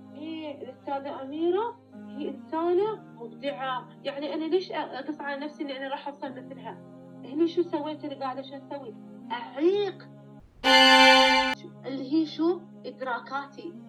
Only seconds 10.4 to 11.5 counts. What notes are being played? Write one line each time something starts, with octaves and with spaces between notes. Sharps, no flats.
C4 A5 F#6 C7 D7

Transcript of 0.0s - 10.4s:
إيه الأستاذة أميرة هي إنسانة مبدعة. يعني أنا ليش اقص على نفسي إني أنا راح اوصل مثلها؟ هني شو سويت أنا قاعدة شو أسوي؟ أعيق